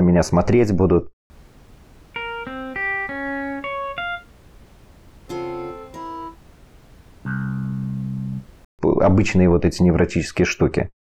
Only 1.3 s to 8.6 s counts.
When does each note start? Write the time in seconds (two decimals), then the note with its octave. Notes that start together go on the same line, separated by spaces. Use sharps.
2.16 A#4
2.47 C4
2.76 G4
3.09 C#4
3.64 C#5
3.98 F5
5.29 C#3 C4 F4 A4 F#5
5.94 E4 A#4
7.25 C2